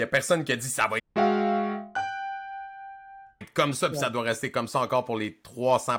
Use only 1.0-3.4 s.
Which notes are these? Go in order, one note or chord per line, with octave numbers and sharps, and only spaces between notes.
G#3 F#4 E5 F5 G5
G5 F#6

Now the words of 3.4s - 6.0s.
être comme ça puis ça doit rester comme ça encore pour les 300